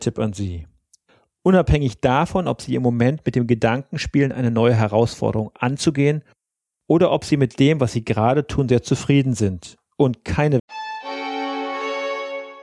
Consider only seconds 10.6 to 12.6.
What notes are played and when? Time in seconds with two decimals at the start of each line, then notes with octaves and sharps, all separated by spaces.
10.69 A5
11.04 C#4 F#4 A4 G5
11.75 C#5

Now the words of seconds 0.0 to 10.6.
Tipp an Sie. Unabhängig davon, ob Sie im Moment mit dem Gedanken spielen, eine neue Herausforderung anzugehen oder ob Sie mit dem, was Sie gerade tun, sehr zufrieden sind und keine